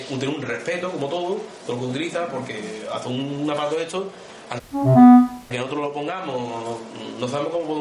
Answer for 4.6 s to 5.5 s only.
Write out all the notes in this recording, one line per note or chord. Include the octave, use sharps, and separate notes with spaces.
C#4
C3
B3